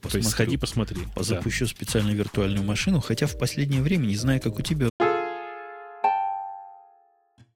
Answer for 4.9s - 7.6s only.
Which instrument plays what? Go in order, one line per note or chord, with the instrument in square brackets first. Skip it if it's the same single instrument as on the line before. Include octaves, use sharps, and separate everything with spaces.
[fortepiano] F4 G#4 A4
[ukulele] G5 A5